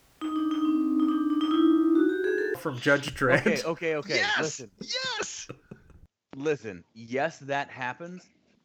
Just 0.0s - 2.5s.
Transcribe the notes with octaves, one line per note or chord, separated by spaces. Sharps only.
D#4
D4
D#4
C4
D#4
D4
D4
D#4
E4
F#4
G4
G#4
A4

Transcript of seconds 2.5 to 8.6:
from Judge Dredd. okay okay okay yes, listen yes. listen yes that happens